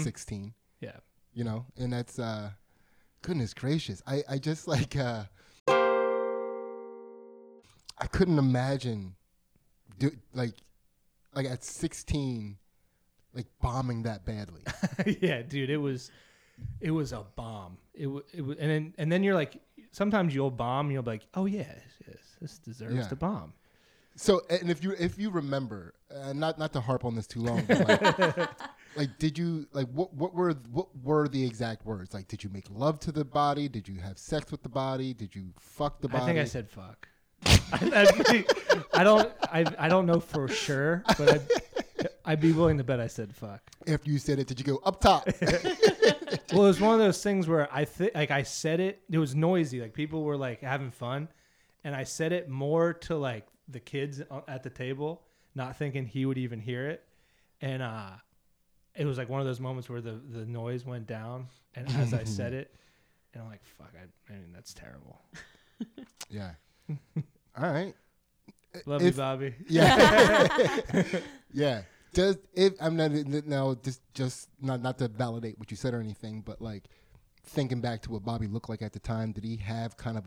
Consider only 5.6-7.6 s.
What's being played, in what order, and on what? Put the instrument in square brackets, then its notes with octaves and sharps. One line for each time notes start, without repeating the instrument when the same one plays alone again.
[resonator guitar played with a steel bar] A#3 G4 C5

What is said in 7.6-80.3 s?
i couldn't imagine do, like like at 16 like bombing that badly yeah, dude, it was it was a bomb. It was, it was, and then and then you're like, sometimes you'll bomb, you'll be like, oh yeah, yes, this deserves Yeah. to bomb. so and if you if you remember uh, not not to harp on this too long but like, like did you like what what were what were the exact words like did you make love to the body did you have sex with the body did you fuck the body I think I said fuck. I, I don't I, I don't know for sure, but I'd, I'd be willing to bet I said fuck. after you said it did you go up top Well, it was one of those things where I think like I said it. It was noisy. Like people were like having fun, and I said it more to like the kids at the table, not thinking he would even hear it. And uh, it was like one of those moments where the the noise went down, and as I said it, and I'm like, "Fuck! I, I mean, that's terrible." yeah all right Love If- you, Bobby. Yeah. yeah. Does if I'm not now just just not not to validate what you said or anything, but like thinking back to what Bobby looked like at the time, did he have kind of